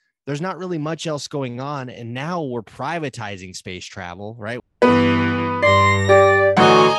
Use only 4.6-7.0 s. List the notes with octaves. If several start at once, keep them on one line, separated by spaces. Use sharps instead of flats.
G2 E3 B3 B4
G2 D5 C6 A#6
G4 D5
A1 D3 E3 F#4 D#5 F#5 G#5 A#5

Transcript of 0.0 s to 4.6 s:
there's not really much else going on. And now we're privatizing space travel, right?